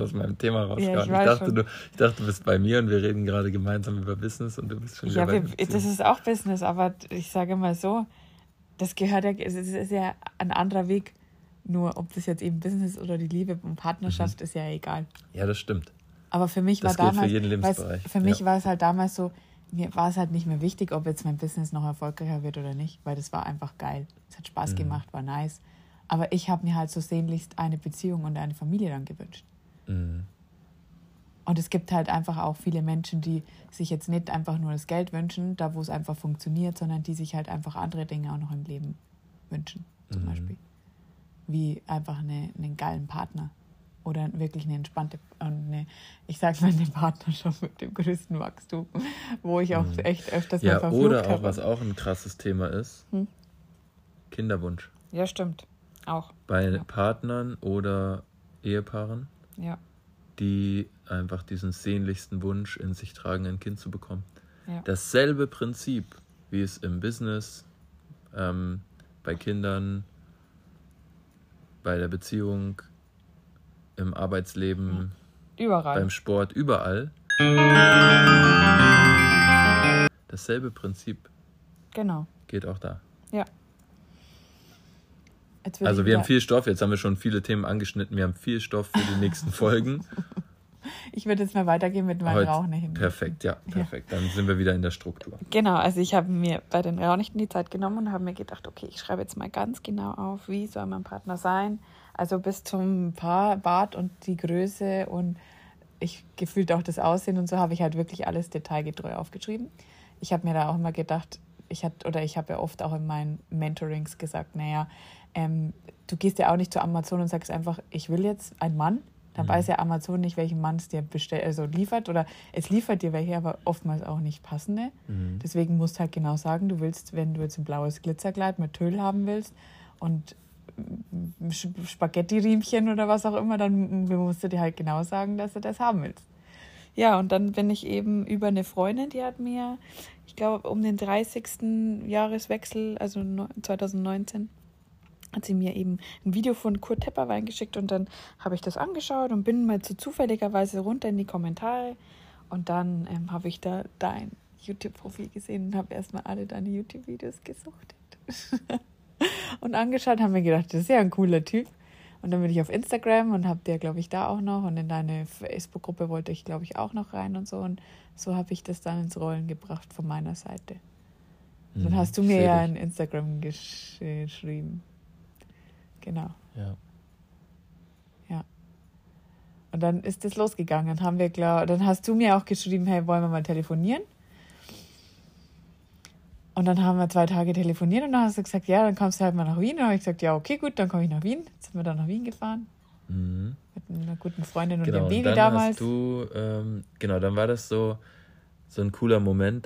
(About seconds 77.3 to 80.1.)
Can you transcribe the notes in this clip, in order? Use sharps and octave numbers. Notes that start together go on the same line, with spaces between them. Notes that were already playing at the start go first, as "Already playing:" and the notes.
Already playing: G#6
D3
D#4
G6
G#3 F6
D3 F6
D#6
D3
F2 D#6
F2 D6
D#6
G3
F6
C3 G6
C7
F2
C7
F2 D7
F2 D7
C7
C4 D7
G#3
D7
D3 D#7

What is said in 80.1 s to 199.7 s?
dasselbe Prinzip. Genau. Geht auch da. Ja. Also wir haben viel Stoff, jetzt haben wir schon viele Themen angeschnitten, wir haben viel Stoff für die nächsten Folgen. Ich würde jetzt mal weitergehen mit meinen Rauchnächten. Perfekt, ja, perfekt. Ja. Dann sind wir wieder in der Struktur. Genau, also ich habe mir bei den Rauhnächten die Zeit genommen und habe mir gedacht, okay, ich schreibe jetzt mal ganz genau auf, wie soll mein Partner sein. Also bis zum Paar, Bart und die Größe und ich gefühlt auch das Aussehen und so habe ich halt wirklich alles detailgetreu aufgeschrieben. Ich habe mir da auch immer gedacht, ich hatte, oder ich habe ja oft auch in meinen Mentorings gesagt, naja, ähm, du gehst ja auch nicht zu Amazon und sagst einfach, ich will jetzt einen Mann. Dann mhm. weiß ja Amazon nicht, welchen Mann es dir bestellt, also liefert oder es liefert dir welche, aber oftmals auch nicht passende. Mhm. Deswegen musst du halt genau sagen, du willst, wenn du jetzt ein blaues Glitzerkleid mit Tüll haben willst und Spaghetti-Riemchen oder was auch immer, dann musst du dir halt genau sagen, dass du das haben willst. Ja, und dann bin ich eben über eine Freundin, die hat mir, ich glaube, um den 30. Jahreswechsel, also 2019, hat sie mir eben ein Video von Kurt Tepperwein geschickt und dann habe ich das angeschaut und bin mal zu zufälligerweise runter in die Kommentare und dann ähm, habe ich da dein YouTube-Profil gesehen und habe erstmal alle deine YouTube-Videos gesuchtet. und angeschaut, haben mir gedacht, das ist ja ein cooler Typ. Und dann bin ich auf Instagram und habe der, glaube ich, da auch noch. Und in deine Facebook-Gruppe wollte ich, glaube ich, auch noch rein und so. Und so habe ich das dann ins Rollen gebracht von meiner Seite. Dann hast du mir ja in Instagram gesch geschrieben. Genau. Ja. Ja. Und dann ist das losgegangen. Dann haben wir, glaub, dann hast du mir auch geschrieben, hey, wollen wir mal telefonieren? Und dann haben wir zwei Tage telefoniert und dann hast du gesagt, ja, dann kommst du halt mal nach Wien. Und dann habe ich gesagt, ja, okay, gut, dann komme ich nach Wien. Jetzt sind wir dann nach Wien gefahren. Mhm. Mit einer guten Freundin und genau, dem Baby und dann damals. Hast du, ähm, genau, dann war das so, so ein cooler Moment